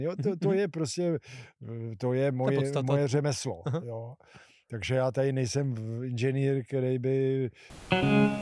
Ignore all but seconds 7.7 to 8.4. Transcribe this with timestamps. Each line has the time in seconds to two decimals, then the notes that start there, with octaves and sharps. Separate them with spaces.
7.92 F#3
8.02 C#3 G#3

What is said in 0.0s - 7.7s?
Jo? To, to je prostě, to je moje, moje řemeslo. Jo? Takže já tady nejsem inženýr, který by